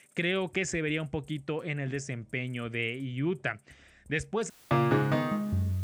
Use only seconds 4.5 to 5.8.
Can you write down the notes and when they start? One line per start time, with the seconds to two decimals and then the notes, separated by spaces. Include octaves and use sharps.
4.71 A#2 C#3 A#3
4.91 G#2 C#3 G#3
5.12 D#3 B3 D#4
5.31 G#3
5.52 F#2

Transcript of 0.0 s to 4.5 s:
creo que se vería un poquito en el desempeño de Utah. Después